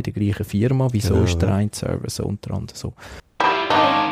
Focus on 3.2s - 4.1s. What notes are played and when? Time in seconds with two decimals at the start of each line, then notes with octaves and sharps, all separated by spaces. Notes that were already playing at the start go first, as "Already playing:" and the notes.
3.40 G3 E4 F4
3.70 G#2 D#3 D4 D#4 F5 C6 D6
3.83 C#4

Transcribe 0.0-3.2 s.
in der gleichen Firma. Wieso genau, ist der ja. eine Server so und der andere so?